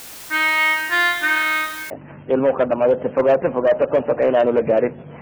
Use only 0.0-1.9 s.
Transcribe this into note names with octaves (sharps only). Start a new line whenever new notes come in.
D#4
F4
D#4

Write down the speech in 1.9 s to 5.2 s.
ilmuhu ka dhamaado fogaato fogaato kontonka inaanu la gaarin.